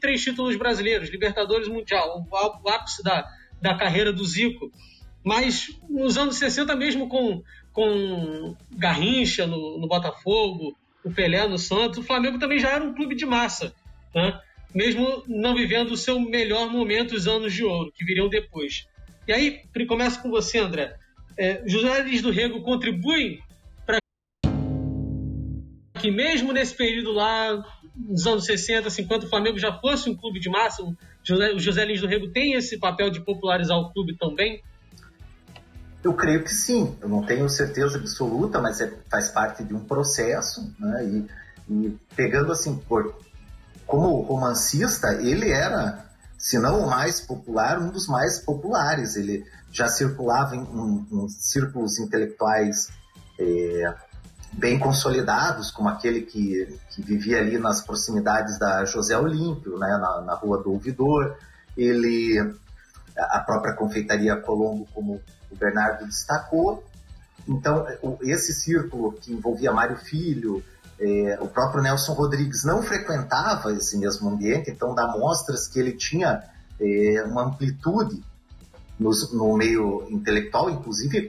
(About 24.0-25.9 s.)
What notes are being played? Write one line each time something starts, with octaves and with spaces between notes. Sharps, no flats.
C#2 G#2 D3 C4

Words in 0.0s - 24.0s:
três títulos brasileiros, Libertadores Mundial, o, o ápice da, da carreira do Zico. Mas nos anos 60, mesmo com, com Garrincha no, no Botafogo, o Pelé no Santos, o Flamengo também já era um clube de massa. Né? Mesmo não vivendo o seu melhor momento, os anos de ouro, que viriam depois. E aí, começa com você, André. É, José Luiz do Rego contribui para